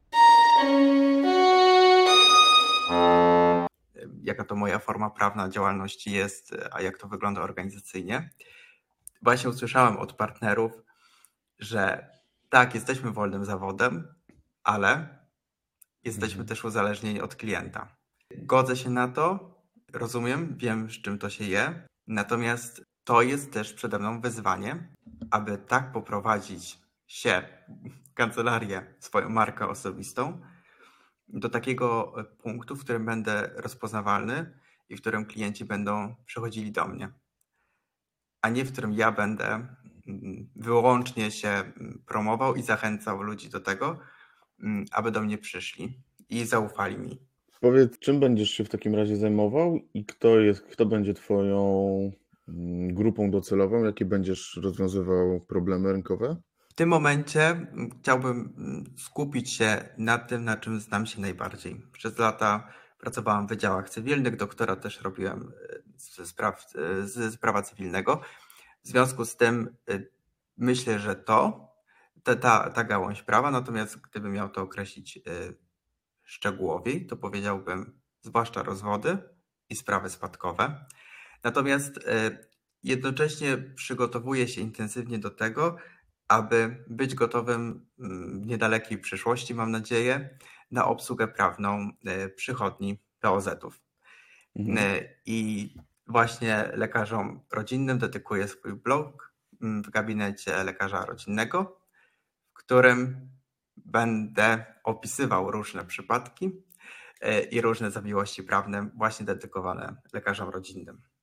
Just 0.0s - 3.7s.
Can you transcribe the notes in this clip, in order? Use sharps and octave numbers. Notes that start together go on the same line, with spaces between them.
A#5
C#4
F#4
D#6
F2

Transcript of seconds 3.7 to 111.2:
e, jaka to moja forma prawna działalności jest, a jak to wygląda organizacyjnie, właśnie usłyszałem od partnerów, że tak, jesteśmy wolnym zawodem, ale jesteśmy Mhm. też uzależnieni od klienta. Godzę się na to, rozumiem, wiem, z czym to się je, natomiast to jest też przede mną wyzwanie, aby tak poprowadzić się, kancelarię, swoją markę osobistą, do takiego punktu, w którym będę rozpoznawalny i w którym klienci będą przychodzili do mnie, a nie w którym ja będę wyłącznie się promował i zachęcał ludzi do tego, aby do mnie przyszli i zaufali mi. Powiedz, czym będziesz się w takim razie zajmował i kto jest, kto będzie twoją grupą docelową? Jakie będziesz rozwiązywał problemy rynkowe? W tym momencie mm, chciałbym mm, skupić się na tym, na czym znam się najbardziej. Przez lata pracowałem w wydziałach cywilnych, doktora też robiłem e, ze, spraw, e, prawa cywilnego. W związku z tym e, myślę, że to, ta, ta, ta gałąź prawa, natomiast gdybym miał to określić szczegółowiej, to powiedziałbym zwłaszcza rozwody i sprawy spadkowe. Natomiast jednocześnie przygotowuję się intensywnie do tego, aby być gotowym mm, w niedalekiej przyszłości, mam nadzieję, na obsługę prawną e, przychodni POZ-ów. Mhm. E, I właśnie lekarzom rodzinnym dedykuję swój blog mm, w gabinecie lekarza rodzinnego, w którym będę opisywał różne przypadki e, i różne zawiłości prawne właśnie dedykowane lekarzom rodzinnym.